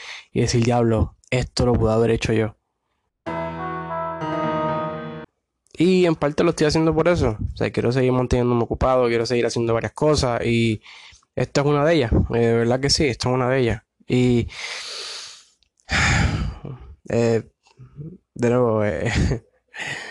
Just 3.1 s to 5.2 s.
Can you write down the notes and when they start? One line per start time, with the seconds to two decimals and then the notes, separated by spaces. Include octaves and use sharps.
3.27 E2 E3 E4
3.59 F#4
3.90 E4
4.21 D#3 D#4
4.32 E3
4.43 D#2 D#3
4.68 D#2 D#3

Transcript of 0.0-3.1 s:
y decir, diablo, esto lo pude haber hecho yo.